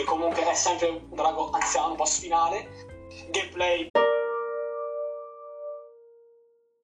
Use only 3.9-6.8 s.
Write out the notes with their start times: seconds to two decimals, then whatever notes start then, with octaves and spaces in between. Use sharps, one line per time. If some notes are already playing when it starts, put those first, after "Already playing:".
3.95 A#4 D5 D6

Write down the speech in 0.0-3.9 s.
comunque è sempre un drago anziano, boss finale. Gameplay